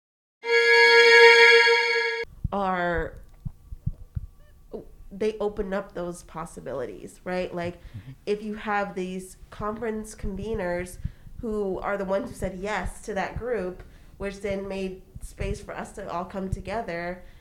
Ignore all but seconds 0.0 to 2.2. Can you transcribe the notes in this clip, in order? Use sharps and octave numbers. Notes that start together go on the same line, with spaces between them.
A#4 G#6 C7 C#7